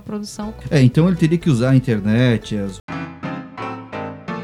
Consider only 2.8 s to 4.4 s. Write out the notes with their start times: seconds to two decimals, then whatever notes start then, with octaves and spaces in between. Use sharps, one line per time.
2.88 F2 C#3 E3
3.23 C#3 F3 G#3 C4 D#4
3.58 A2 F#3 A3 C4
3.92 G2 D#3 G#3 C4
4.28 A#2 F3 A3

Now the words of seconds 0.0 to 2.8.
produção. É, então ele teria que usar a internet, os